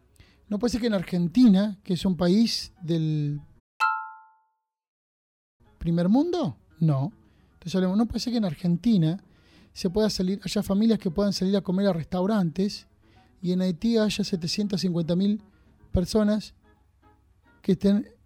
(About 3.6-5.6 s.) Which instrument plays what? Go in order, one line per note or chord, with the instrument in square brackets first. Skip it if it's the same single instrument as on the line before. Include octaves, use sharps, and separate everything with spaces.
[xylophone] A5 C6 E6 F6